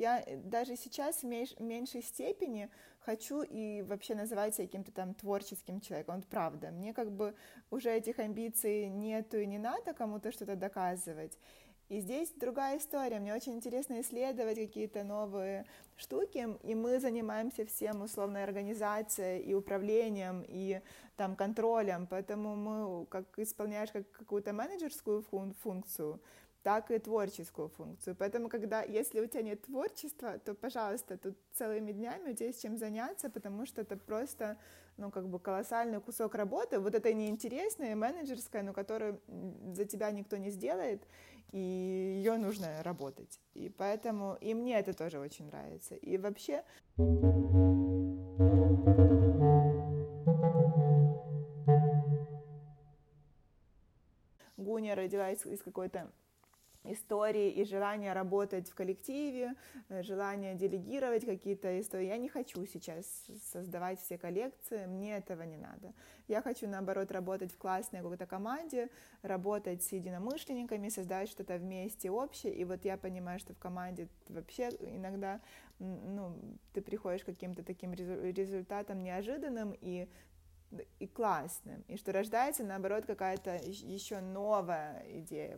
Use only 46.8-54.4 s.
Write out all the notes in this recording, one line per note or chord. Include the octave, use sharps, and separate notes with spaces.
E2
F#2
F#2
F#2
G2
F#2
G2
F#2
F#2
F#2
D3
E3
E3
D3
D3
D3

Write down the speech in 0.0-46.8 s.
Я даже сейчас в меньшей степени хочу и вообще называть себя каким-то там творческим человеком. Вот правда. Мне как бы уже этих амбиций нету и не надо кому-то что-то доказывать. И здесь другая история. Мне очень интересно исследовать какие-то новые штуки, и мы занимаемся всем условной организацией и управлением, и там контролем, поэтому мы как исполняешь как какую-то менеджерскую фун- функцию, так и творческую функцию. Поэтому, когда, если у тебя нет творчества, то, пожалуйста, тут целыми днями у тебя есть чем заняться, потому что это просто, ну, как бы колоссальный кусок работы, вот это неинтересная, менеджерская, но которую за тебя никто не сделает, и ее нужно работать. И поэтому, и мне это тоже очень нравится. И вообще